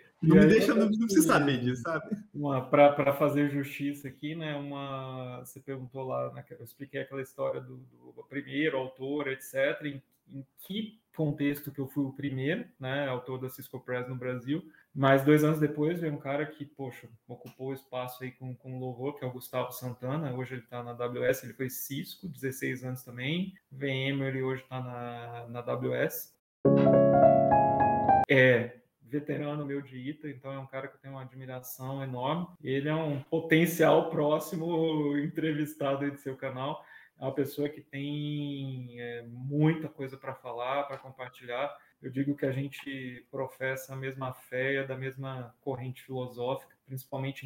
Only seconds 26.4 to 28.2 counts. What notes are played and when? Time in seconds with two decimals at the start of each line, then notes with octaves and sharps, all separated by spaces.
26.65 C#3 F3 G#3 C#5
26.86 E5
26.93 C#5
27.13 F5
27.22 E5
27.51 G#5
27.80 G#5
28.08 G5